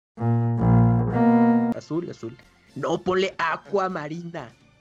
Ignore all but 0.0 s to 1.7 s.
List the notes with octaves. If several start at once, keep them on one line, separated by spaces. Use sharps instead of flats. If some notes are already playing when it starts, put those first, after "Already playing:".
A#2
A#1
B2 A#3